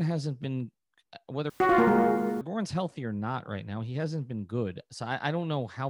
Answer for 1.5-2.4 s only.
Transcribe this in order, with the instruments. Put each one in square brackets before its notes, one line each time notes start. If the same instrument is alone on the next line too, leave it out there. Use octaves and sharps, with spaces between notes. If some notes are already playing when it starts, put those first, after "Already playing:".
[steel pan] F#4
F4
A#3
G#3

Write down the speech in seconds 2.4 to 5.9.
Goran's healthy or not right now, he hasn't been good. So I, I don't know how